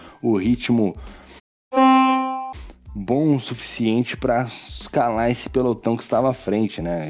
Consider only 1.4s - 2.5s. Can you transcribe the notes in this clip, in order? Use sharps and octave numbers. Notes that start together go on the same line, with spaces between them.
C4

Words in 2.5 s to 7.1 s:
bom o suficiente para escalar esse pelotão que estava à frente, né?